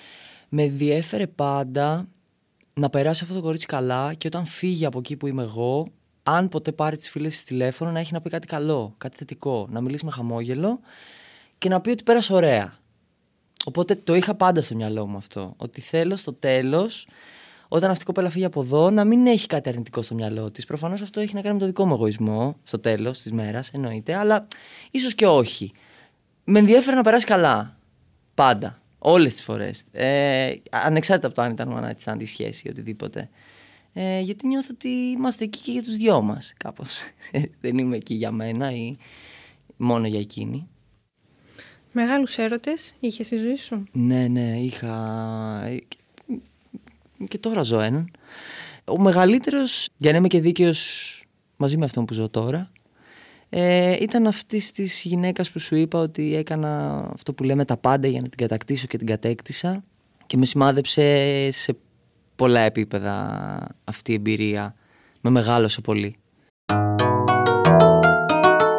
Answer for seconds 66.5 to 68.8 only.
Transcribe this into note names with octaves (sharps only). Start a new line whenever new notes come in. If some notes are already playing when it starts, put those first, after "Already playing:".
G#2
B2
F#4
A#4
E2
A4
F5
D#4
F#4
A4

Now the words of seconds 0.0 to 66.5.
με διέφερε πάντα να περάσει αυτό το κορίτσι καλά και όταν φύγει από εκεί που είμαι εγώ, αν ποτέ πάρει τις φίλες της τηλέφωνο, να έχει να πει κάτι καλό, κάτι θετικό, να μιλήσει με χαμόγελο και να πει ότι πέρασε ωραία. Οπότε το είχα πάντα στο μυαλό μου αυτό. Ότι θέλω στο τέλος, όταν αυτή η κοπέλα φύγει από εδώ, να μην έχει κάτι αρνητικό στο μυαλό της. Προφανώς αυτό έχει να κάνει με το δικό μου εγωισμό στο τέλος της μέρας, εννοείται, αλλά ίσως και όχι. Με ενδιαφέρει να περάσει καλά. Πάντα. Όλες τις φορές. Ε, ανεξάρτητα από το αν ήταν one night stand σχέση ή οτιδήποτε. Ε, γιατί νιώθω ότι είμαστε εκεί και για τους δυο μας, κάπως. Δεν είμαι εκεί για μένα ή μόνο για εκείνη. Μεγάλους έρωτες είχες στη ζωή σου; Ναι, ναι, είχα. Ε, και τώρα ζω έναν. Ο μεγαλύτερος, για να είμαι και δίκαιος μαζί με αυτόν που ζω τώρα, ε, ήταν αυτής της γυναίκας που σου είπα ότι έκανα αυτό που λέμε τα πάντα για να την κατακτήσω και την κατέκτησα και με σημάδεψε σε πολλά επίπεδα αυτή η εμπειρία. Με μεγάλωσε πολύ.